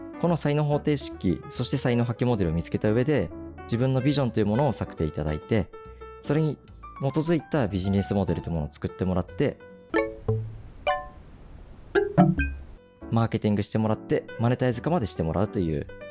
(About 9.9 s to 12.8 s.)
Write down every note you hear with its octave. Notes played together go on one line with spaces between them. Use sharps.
E4 A4 C#5
A2
D5 F#5 C6 A6
F4 G4 G#4
D3 D#3 F3 F#3 E4
C#2 G6 D#7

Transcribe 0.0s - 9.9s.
この才能方程式、そして才能発揮モデルを見つけた上で、自分のビジョンというものを策定いただいて、それに基づいたビジネスモデルというものを作ってもらって、